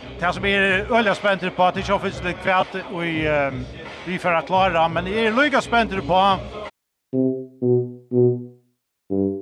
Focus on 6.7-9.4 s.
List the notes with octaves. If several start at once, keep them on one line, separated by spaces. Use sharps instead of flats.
C3
B2
B2
G2